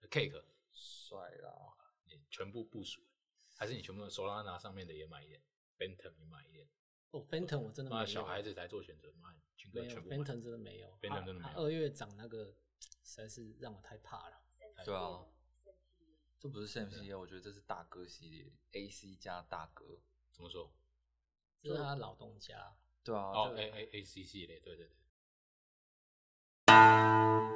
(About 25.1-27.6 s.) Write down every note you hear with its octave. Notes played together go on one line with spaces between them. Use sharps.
A2